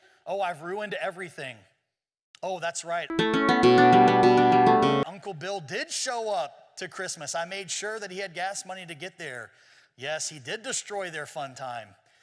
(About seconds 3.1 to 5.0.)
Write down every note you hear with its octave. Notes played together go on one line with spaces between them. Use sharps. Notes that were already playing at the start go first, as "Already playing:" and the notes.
Already playing: E4
A3
C#4
B3
B2
D4
G3
B3
B2
D4
G3
A3
C#3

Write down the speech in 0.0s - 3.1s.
Oh, I've ruined everything. Oh, that's right.